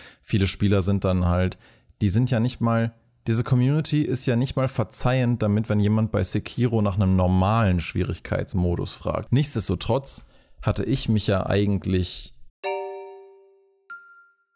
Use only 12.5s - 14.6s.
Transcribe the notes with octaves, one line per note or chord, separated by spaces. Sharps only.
G4 D5 F#5 A#5 D7 F7
F6